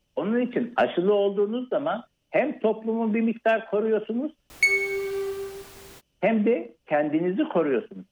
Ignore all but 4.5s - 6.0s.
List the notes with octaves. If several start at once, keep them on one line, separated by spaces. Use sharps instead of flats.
G4 C#7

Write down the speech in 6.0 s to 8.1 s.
hem de kendinizi koruyorsunuz.